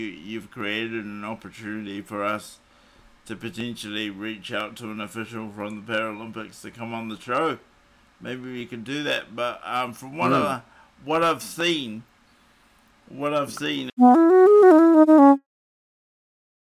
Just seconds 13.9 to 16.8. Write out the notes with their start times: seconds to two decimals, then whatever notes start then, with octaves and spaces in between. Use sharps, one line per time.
13.99 B3
14.15 E4
14.30 F#4
14.47 G#4
14.63 F#4
14.71 D#4
14.79 E4
14.94 D#4
15.07 D#4
15.18 C#4